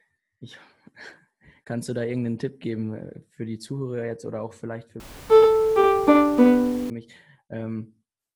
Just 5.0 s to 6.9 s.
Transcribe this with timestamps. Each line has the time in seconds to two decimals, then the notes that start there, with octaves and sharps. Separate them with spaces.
5.30 A4
5.76 G4
6.07 D4
6.38 B3